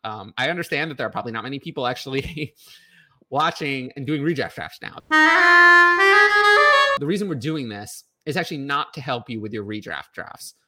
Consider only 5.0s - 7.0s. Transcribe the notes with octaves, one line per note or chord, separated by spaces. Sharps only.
D#4
E4
F#4
F4
G4
G#4
G#4
G#4
D5
C#5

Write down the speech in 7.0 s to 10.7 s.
The reason we're doing this is actually not to help you with your redraft drafts.